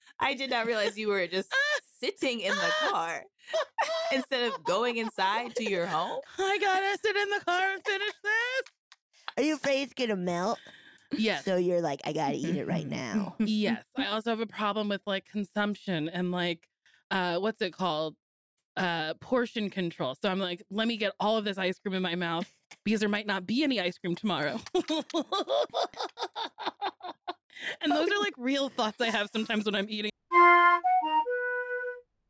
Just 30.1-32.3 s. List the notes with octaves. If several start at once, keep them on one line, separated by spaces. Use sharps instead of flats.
F4 C6
F#5
D#4 A#5
B4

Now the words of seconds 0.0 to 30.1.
I did not realize you were just sitting in the car instead of going inside to your home. I gotta sit in the car and finish this. Are you afraid it's gonna melt? Yes. So you're like, I gotta eat it right now. yes. I also have a problem with like consumption and like uh what's it called? Uh portion control. So I'm like, let me get all of this ice cream in my mouth because there might not be any ice cream tomorrow. and those are like real thoughts I have sometimes when I'm eating.